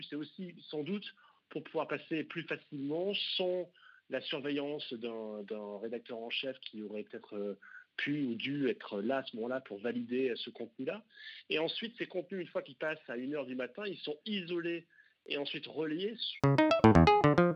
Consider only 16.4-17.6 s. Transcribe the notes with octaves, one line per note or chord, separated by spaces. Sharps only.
C#3
D#4
E5
A2
E2
G#4
D3
F3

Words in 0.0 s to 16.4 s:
C'est aussi sans doute pour pouvoir passer plus facilement sans la surveillance d'un rédacteur en chef qui aurait peut-être euh, pu ou dû être là à ce moment-là pour valider ce contenu-là. Et ensuite, ces contenus, une fois qu'ils passent à 1h du matin, ils sont isolés et ensuite reliés